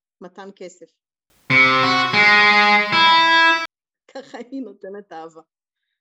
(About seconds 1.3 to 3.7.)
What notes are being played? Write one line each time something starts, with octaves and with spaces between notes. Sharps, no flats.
C3
F#4
G#3
E4